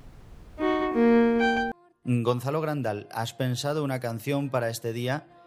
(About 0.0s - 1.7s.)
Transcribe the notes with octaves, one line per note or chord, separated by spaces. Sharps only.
D#4 F#4
A#3
G5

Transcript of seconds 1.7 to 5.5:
Gonzalo Grandal, ¿has pensado una canción para este día